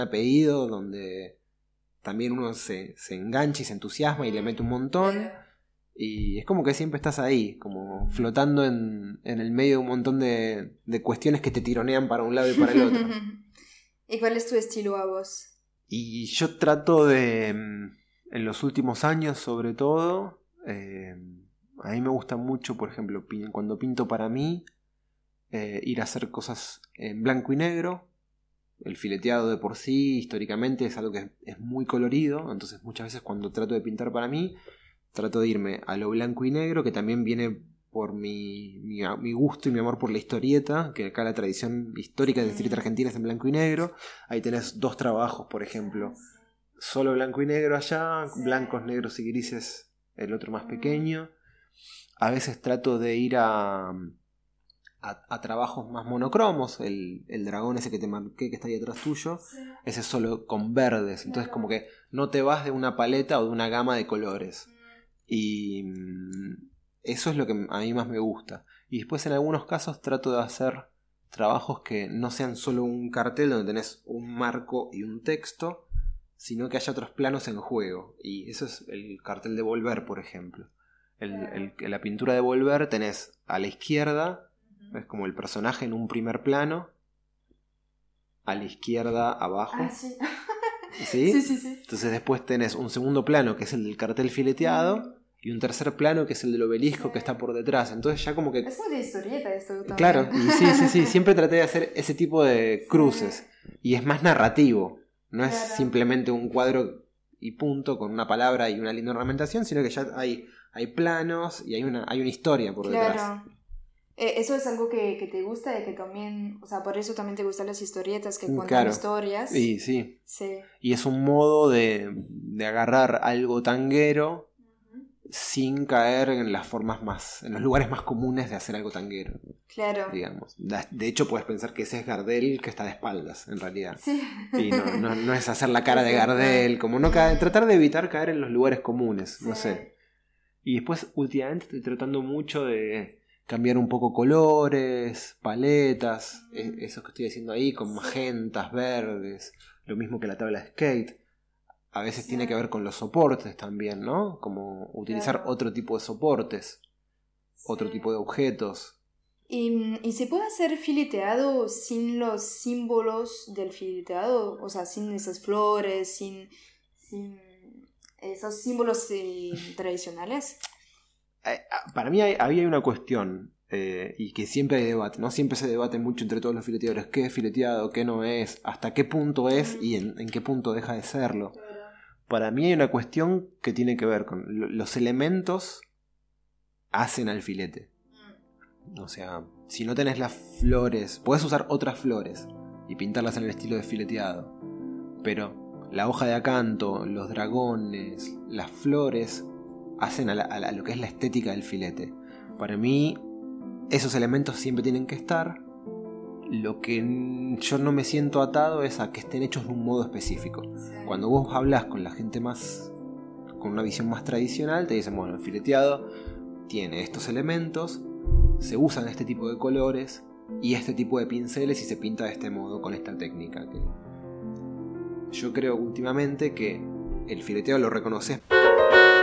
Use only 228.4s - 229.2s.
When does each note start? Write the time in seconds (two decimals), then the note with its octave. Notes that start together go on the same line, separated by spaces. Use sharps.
228.51 F#4 A4 C5
228.64 A#4 C#5
228.78 C5 D#5
228.92 F#4 A#4 C#5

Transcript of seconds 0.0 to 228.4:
a pedido, donde también uno se, se engancha y se entusiasma y le mete un montón. Y es como que siempre estás ahí, como flotando en, en el medio de un montón de, de cuestiones que te tironean para un lado y para el otro. ¿Y cuál es tu estilo a vos? Y yo trato de en los últimos años sobre todo, eh, a mí me gusta mucho, por ejemplo, cuando pinto para mí, eh, ir a hacer cosas en blanco y negro. El fileteado de por sí, históricamente, es algo que es muy colorido, entonces muchas veces cuando trato de pintar para mí, trato de irme a lo blanco y negro, que también viene por mi, mi, gusto y mi amor por la historieta, que acá la tradición histórica de la historieta argentina es en blanco y negro. Ahí tenés dos trabajos, por ejemplo, solo blanco y negro allá, blancos, negros y grises el otro más pequeño. A veces trato de ir a, a, trabajos más monocromos, el, el, dragón ese que te marqué que está ahí atrás tuyo, ese es solo con verdes, entonces como que no te vas de una paleta o de una gama de colores. Y mm, eso es lo que a mí más me gusta. Y después en algunos casos trato de hacer trabajos que no sean solo un cartel donde tenés un marco y un texto, sino que haya otros planos en juego. Y eso es el cartel de Volver, por ejemplo. El, la pintura de Volver tenés a la izquierda, es como el personaje en un primer plano, a la izquierda abajo. Ah, sí. ¿Sí? Sí, sí, Entonces después tenés un segundo plano que es el del cartel fileteado y un tercer plano que es el del obelisco que está por detrás. Entonces ya como que... Es de historieta esto también. Claro, sí, sí, sí. Siempre traté de hacer ese tipo de cruces. Y es más narrativo. No es simplemente un cuadro y punto con una palabra y una linda ornamentación, sino que ya hay, hay planos y hay una, hay una historia por detrás. Eh, eso es algo que, te gusta y que también, o sea, por eso también te gustan las historietas que cuentan historias. Sí, sí. Sí. Y es un modo de, de agarrar algo tanguero sin caer en las formas más, en los lugares más comunes de hacer algo tanguero. Claro. Digamos. De hecho, puedes pensar que ese es Gardel que está de espaldas, en realidad. Sí. Y no, no, es hacer la cara de Gardel, como no caer, tratar de evitar caer en los lugares comunes, no sé. Y después, últimamente estoy tratando mucho de cambiar un poco colores, paletas, e, esos que estoy haciendo ahí, con magentas, verdes, lo mismo que la tabla de skate a veces tiene que ver con los soportes también, ¿no? Como utilizar otro tipo de soportes, otro tipo de objetos. ¿Y, ¿Y, se puede hacer fileteado sin los símbolos del fileteado? O sea, sin esas flores, sin, sin esos símbolos eh, tradicionales. Eh, ah, para mí había una cuestión eh, y que siempre hay debate, ¿no? Siempre se debate mucho entre todos los fileteadores qué es fileteado, qué no es, hasta qué punto es y en, en qué punto deja de serlo. Para mí hay una cuestión que tiene que ver con los elementos hacen al filete. O sea, si no tenés las flores, puedes usar otras flores y pintarlas en el estilo de fileteado. Pero la hoja de acanto, los dragones, las flores, hacen a, lo que es la estética del filete. Para mí, esos elementos siempre tienen que estar. Lo que yo no me siento atado es a que estén hechos de un modo específico. Cuando vos hablas con la gente más. con una visión más tradicional, te dicen, bueno, el fileteado tiene estos elementos, se usan este tipo de colores y este tipo de pinceles y se pinta de este modo con esta técnica. Que yo creo últimamente que el fileteo lo reconoces